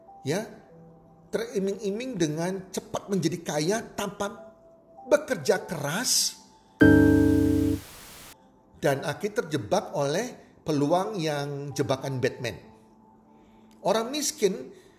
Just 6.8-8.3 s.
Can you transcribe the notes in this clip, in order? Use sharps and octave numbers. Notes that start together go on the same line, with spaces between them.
D2 G2 C#4 D#4 A4 G6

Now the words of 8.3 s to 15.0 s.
dan akhir terjebak oleh peluang yang jebakan Batman. Orang miskin